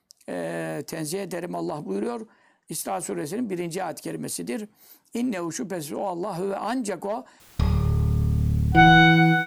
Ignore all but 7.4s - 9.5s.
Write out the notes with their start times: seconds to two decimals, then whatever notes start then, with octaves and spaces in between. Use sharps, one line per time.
7.60 D1
8.75 E3 F#5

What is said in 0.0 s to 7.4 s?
e, tenzih ederim Allah buyuruyor. İsra suresinin birinci ayet kerimesidir. İnnehu şüphesiz o Allah ve ancak o